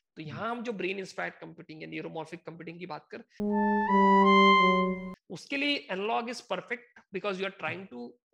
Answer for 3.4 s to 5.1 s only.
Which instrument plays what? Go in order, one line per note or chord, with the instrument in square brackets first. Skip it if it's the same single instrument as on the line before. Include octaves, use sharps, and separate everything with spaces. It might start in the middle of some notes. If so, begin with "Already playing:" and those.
Already playing: [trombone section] G#3
[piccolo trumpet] A5
[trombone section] G3 [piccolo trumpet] B5
[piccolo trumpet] C6
[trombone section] F#3